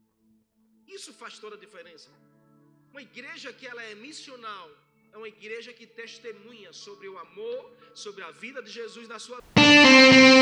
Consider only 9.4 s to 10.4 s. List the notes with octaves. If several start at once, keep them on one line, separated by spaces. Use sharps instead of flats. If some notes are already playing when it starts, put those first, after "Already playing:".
D4
C4
C4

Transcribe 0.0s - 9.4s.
Isso faz toda a diferença. Uma igreja que ela é missional, é uma igreja que testemunha sobre o amor, sobre a vida de Jesus na sua